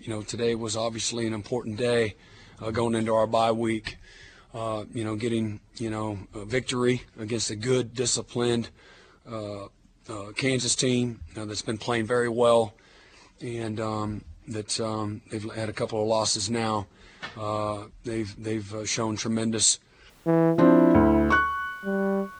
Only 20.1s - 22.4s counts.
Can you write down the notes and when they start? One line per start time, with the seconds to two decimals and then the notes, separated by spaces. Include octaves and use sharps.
20.27 E3
20.58 F3 C4 D4 E4
20.94 D2
21.30 C#6 F#6
21.85 G3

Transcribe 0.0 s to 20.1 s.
You know, today was obviously an important day uh, going into our bye week. Uh, you know, getting you know a victory against a good, disciplined, uh, uh, Kansas team uh, that's been playing very well, and um, that um, they've had a couple of losses now. Uh, they've they've shown tremendous